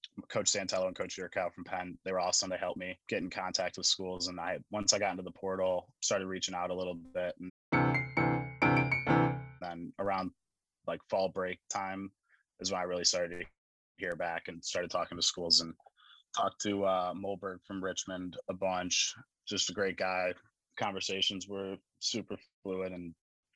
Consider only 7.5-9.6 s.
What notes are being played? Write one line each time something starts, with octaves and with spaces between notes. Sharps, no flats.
D2 C3 E3 C#7
C7
D2 C3 E3 C#7
D2 C3 E3 D7
D7
C#7
D2 C3 E3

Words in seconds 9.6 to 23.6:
then around like fall break time is when I really started to hear back and started talking to schools and talked to uh, Mulberg from Richmond a bunch. Just a great guy. Conversations were super fluid, and